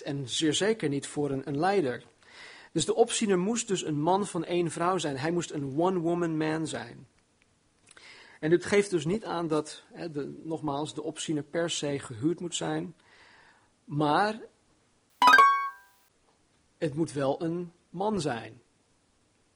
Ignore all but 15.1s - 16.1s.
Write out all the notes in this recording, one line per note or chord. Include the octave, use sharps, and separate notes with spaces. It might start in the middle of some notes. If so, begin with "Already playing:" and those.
B5
D#6
G6
C#6